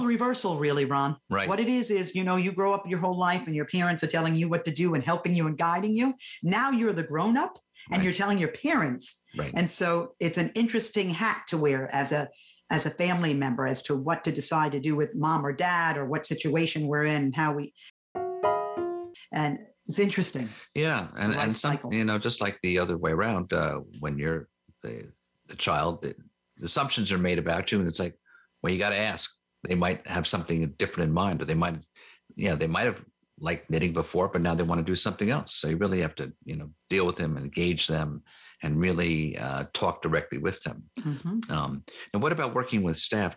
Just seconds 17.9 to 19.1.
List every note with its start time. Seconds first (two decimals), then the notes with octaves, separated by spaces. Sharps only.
18.15 F#4 F5
18.43 G#4 D#5 F5 B5
18.77 F4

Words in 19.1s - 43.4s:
and it's interesting. Yeah, and and some, you know, just like the other way around, uh, when you're the the child, the, the assumptions are made about you, and it's like, well, you got to ask. They might have something different in mind, or they might, yeah, they might have liked knitting before, but now they want to do something else. So you really have to, you know, deal with them and engage them, and really uh, talk directly with them. Mm-hmm. Um, and what about working with staff